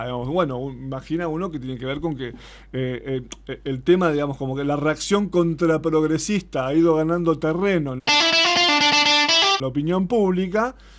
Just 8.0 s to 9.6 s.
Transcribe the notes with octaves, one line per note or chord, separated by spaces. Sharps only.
D4
E4
E4
F4
F4
D4
D4
D4
D4
E4
G4